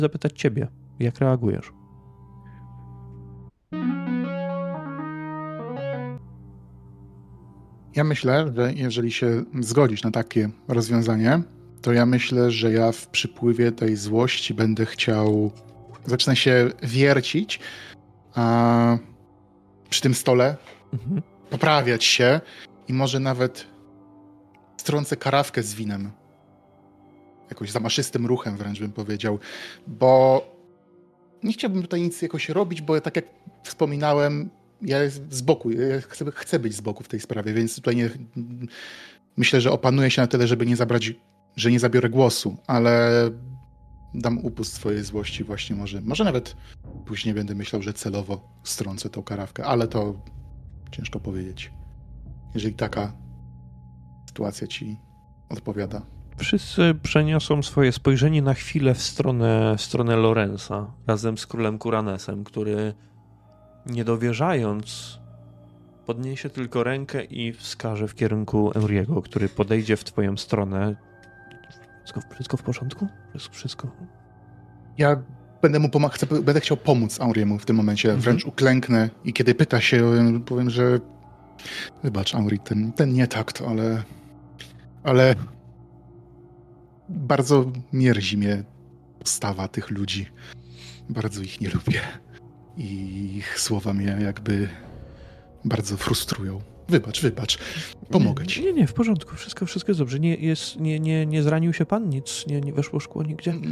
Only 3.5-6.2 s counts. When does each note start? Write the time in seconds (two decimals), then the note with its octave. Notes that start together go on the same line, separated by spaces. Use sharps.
3.72 F3 D#4
3.82 B3
3.89 C#4
4.06 B3
4.24 C#4
4.49 C#4
4.74 D#3 D#4
4.86 C#4
4.99 D#4
5.59 A#3
5.68 B3
5.76 C#3 C#4
5.93 B3